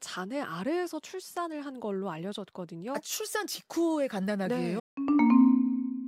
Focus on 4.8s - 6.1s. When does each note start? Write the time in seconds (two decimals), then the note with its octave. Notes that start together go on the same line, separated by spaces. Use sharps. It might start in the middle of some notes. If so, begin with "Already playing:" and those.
4.97 C#4
5.08 D4
5.19 A#3
5.30 C4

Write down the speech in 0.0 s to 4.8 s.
잔해 아래에서 출산을 한 걸로 알려졌거든요. 아, 출산 직후에 갓난아기예요?